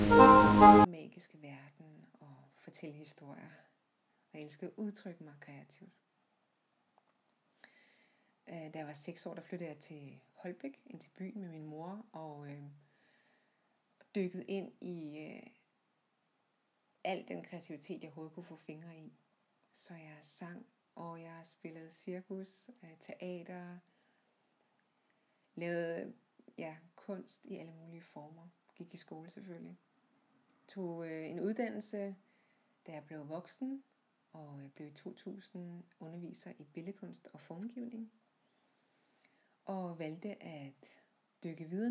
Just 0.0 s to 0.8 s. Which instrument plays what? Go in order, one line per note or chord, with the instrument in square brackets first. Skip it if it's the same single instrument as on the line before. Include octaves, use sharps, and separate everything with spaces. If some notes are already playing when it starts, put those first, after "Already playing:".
Already playing: [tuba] G#2
[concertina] A#4
C4 C5
[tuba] G#2
[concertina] G#3 G#4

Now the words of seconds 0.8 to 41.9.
magiske verden og fortælle historier. Og jeg elskede at udtrykke mig kreativt. Øh, da jeg var 6 år, der flyttede jeg til Holbæk, ind til byen med min mor, og øh, dykkede ind i øh, al den kreativitet, jeg overhovedet kunne få fingre i. Så jeg sang, og jeg spillede cirkus, øh, teater, lavede ja, kunst i alle mulige former. Gik i skole selvfølgelig. Tog øh, en uddannelse, da jeg blev voksen, og jeg blev i 2000 underviser i billedkunst og formgivning. Og valgte at dykke videre